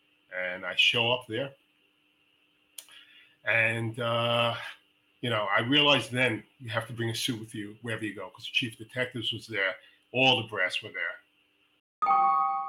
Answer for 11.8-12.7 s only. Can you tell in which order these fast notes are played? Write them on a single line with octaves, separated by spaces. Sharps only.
D#6 G5 C#6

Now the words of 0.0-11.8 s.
And I show up there. And, uh, you know, I realized then you have to bring a suit with you wherever you go because the chief detectives was there, all the brass were there.